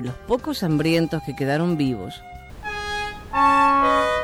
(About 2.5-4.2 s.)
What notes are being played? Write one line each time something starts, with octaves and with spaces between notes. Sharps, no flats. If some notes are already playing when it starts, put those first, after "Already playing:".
G#4 G#5
C#4 A5
B4 D#5